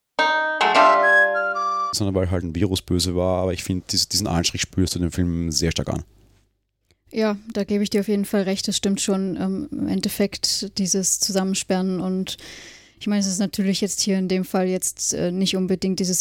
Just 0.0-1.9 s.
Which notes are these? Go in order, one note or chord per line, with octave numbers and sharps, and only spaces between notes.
D#4
F#3 G#3 A3
G3 D4 F4 E5
G#6
F6
D6